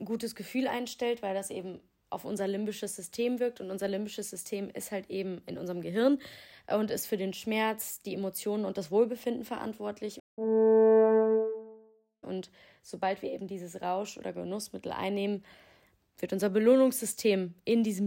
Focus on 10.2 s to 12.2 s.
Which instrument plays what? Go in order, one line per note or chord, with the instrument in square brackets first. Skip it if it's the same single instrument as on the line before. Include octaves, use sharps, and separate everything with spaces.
[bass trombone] A3